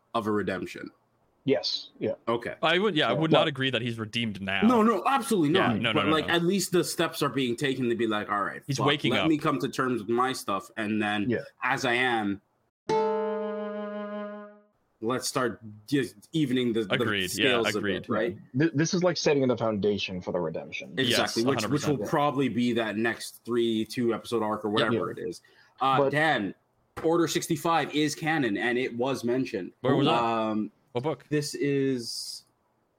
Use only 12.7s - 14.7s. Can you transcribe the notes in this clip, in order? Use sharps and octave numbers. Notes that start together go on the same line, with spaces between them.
G#3 A4